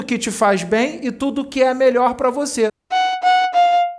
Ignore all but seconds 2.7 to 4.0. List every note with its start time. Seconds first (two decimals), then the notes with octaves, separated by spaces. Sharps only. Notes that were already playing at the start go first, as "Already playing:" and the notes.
2.92 F#5
3.23 F#5
3.54 F5